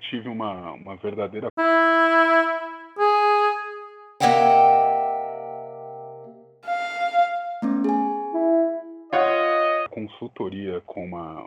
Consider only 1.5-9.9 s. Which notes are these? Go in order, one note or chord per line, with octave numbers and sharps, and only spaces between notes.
E4
G#4
C3 A#3 D#5 E5 F#5 G5
F5
A3 B3 C#4
G#4 G#5
E4
F4 C#5 D#5 F#5